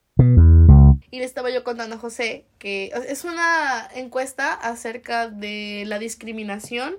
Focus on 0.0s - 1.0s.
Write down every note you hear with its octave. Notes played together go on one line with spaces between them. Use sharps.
B2
E2
C#2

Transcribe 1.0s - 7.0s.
Y le estaba yo contando a José que es una encuesta acerca de la discriminación.